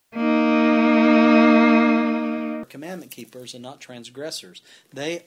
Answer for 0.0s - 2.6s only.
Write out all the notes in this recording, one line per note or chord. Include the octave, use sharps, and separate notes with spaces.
A#3 D#4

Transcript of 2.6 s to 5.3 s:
commandment keepers and not transgressors. They